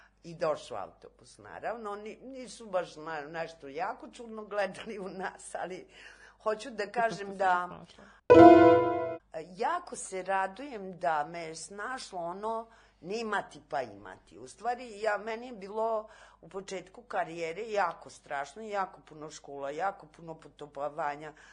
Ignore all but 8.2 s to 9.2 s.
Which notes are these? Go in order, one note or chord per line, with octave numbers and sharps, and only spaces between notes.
E4 F4 B4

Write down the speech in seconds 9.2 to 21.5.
jako se radujem da me je snašlo ono ne imati pa imati. U stvari, ja, meni je bilo u početku karijere jako strašno, jako puno škola, jako puno putovanja.